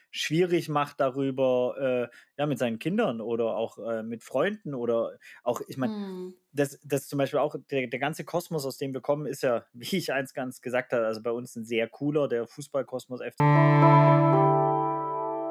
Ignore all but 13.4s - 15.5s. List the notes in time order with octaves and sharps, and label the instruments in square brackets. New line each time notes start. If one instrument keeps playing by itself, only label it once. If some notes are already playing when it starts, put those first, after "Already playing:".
Already playing: [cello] D3 [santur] A4
[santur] E4
E4
D5
G4